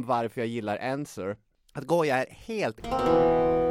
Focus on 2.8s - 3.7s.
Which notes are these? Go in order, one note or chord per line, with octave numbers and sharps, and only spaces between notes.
A#3
C4
B2
E3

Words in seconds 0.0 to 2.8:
varför jag gillar Ensor. Att Goya är helt